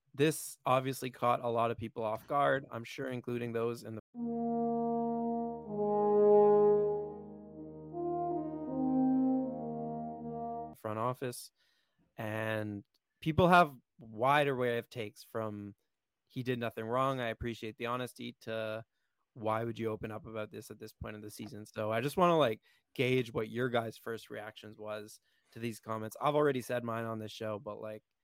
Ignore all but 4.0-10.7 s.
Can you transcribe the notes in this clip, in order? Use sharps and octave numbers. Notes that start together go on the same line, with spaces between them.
D#2 D#3 A#3
D#2 D#3 G#3
D#2 D#3
D#4
F4
D#4
D#2 D#3 C4
A#3
D#2 D#3 A#3